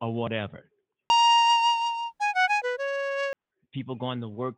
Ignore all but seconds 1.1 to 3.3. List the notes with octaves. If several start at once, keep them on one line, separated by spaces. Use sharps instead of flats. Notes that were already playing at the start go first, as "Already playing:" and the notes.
Already playing: A#5
G#5
F#5
G#5
B4
C#5